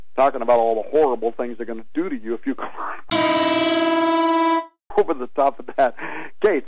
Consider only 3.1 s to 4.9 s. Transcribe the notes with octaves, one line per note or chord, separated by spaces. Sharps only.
D#4 E4